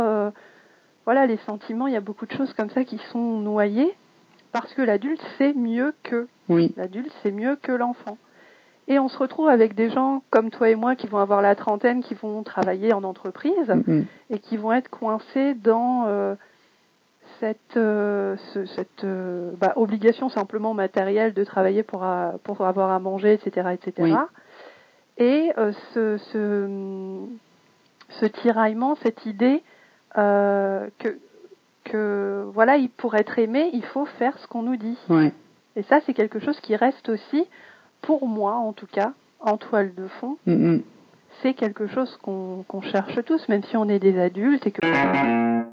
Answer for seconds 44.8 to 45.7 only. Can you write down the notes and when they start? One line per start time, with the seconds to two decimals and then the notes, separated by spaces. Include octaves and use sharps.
44.83 E3
44.93 C#3
45.03 F#2
45.13 C#3
45.24 A#2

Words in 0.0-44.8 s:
euh, voilà, les sentiments, il y a beaucoup de choses comme ça qui sont noyées parce que l'adulte sait mieux que Oui. l'adulte c'est mieux que l'enfant. Et on se retrouve avec des gens comme toi et moi qui vont avoir la trentaine, qui vont travailler en entreprise Mm, mm. et qui vont être coincés dans euh, cette, euh, ce- cette euh, bah, obligation simplement matérielle de travailler pour, a- pour avoir à manger, etc. etc. Oui. Et euh, ce, ce, ce tiraillement, cette idée euh, que, que voilà, il- pour être aimé, il faut faire ce qu'on nous dit. Et ça, c'est quelque chose qui reste aussi, pour moi en tout cas, en toile de fond, Mm, mm. c'est quelque chose qu'on qu'on cherche tous, même si on est des adultes et que